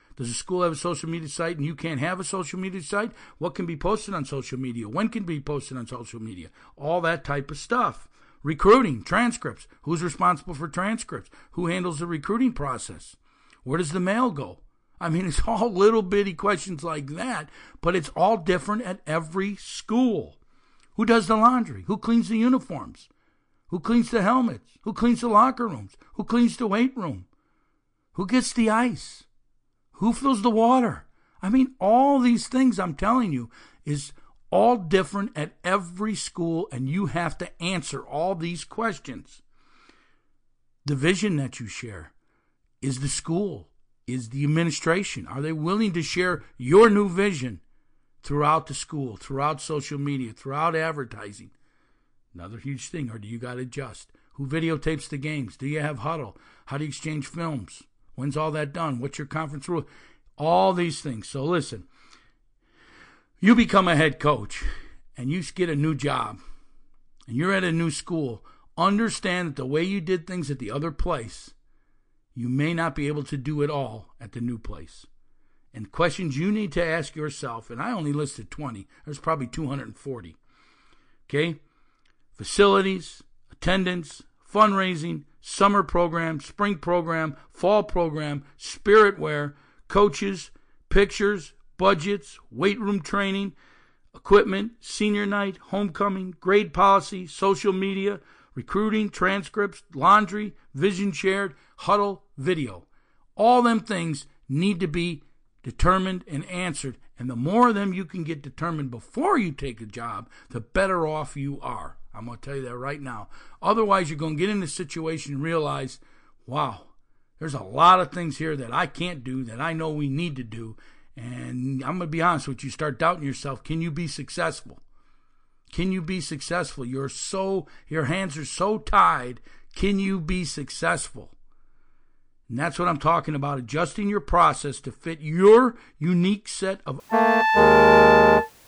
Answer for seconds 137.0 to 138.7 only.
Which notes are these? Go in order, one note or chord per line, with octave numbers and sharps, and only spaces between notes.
A3 A#3 A5
D#2 G#3 A#4